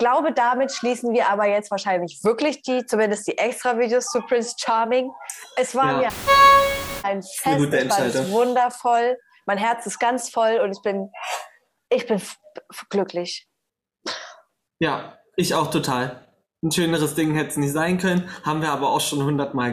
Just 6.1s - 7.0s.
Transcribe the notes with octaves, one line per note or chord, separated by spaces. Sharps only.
C#5